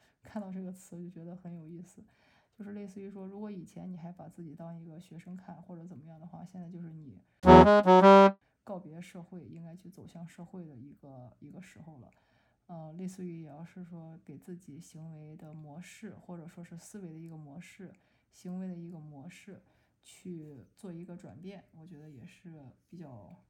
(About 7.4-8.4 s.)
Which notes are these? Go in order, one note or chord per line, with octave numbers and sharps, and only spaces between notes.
E2 F#3
G#3
F#3
G3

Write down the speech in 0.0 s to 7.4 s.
看到这个词就觉得很有意思，就是类似于说，如果以前你还把自己当一个学生看或者怎么样的话，现在就是你